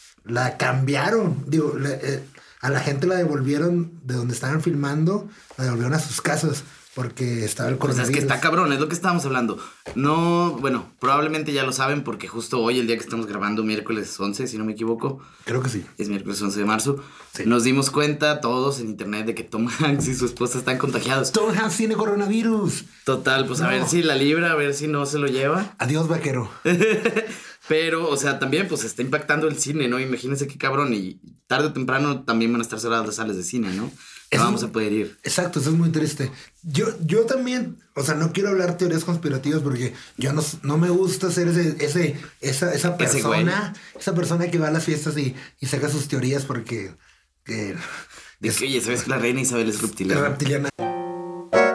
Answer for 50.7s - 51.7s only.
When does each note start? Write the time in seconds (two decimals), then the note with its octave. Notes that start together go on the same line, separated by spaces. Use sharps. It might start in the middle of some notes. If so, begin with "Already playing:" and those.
50.79 F3 F#3 G5
51.53 G3 G#3 A#3 F#4 A#4 C#5 E5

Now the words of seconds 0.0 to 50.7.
la cambiaron. Digo, la- a la gente la devolvieron de donde estaban filmando, la devolvieron a sus casas porque estaba el Pues es coronavirus. que está cabrón, es lo que estábamos hablando. No, bueno, probablemente ya lo saben porque justo hoy, el día que estamos grabando, miércoles 11, si no me equivoco, Creo que sí. es miércoles 11 de marzo, Sí. nos dimos cuenta todos en internet de que Tom Hanks y su esposa están contagiados. Tom Hanks tiene coronavirus. Total, pues a ver si la libra, a ver si no se lo lleva. Adiós, vaquero. Pero, o sea, también pues está impactando el cine, ¿no? Imagínense qué cabrón. Y tarde o temprano también van a estar cerradas las salas de cine, ¿no? No vamos a poder ir. Exacto, eso es muy triste. Yo, yo también, o sea, no quiero hablar teorías conspirativas porque yo no, no me gusta ser ese, ese, esa, esa Ese persona, esa persona que va a las fiestas y, y saca sus teorías porque que, De que, oye, ¿sabes que la reina Isabel es es reptiliana? reptiliana.